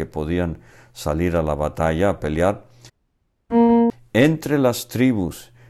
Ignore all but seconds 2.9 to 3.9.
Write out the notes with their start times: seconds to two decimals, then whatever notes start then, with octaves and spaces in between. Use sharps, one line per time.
3.51 A#3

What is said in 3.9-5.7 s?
entre las tribus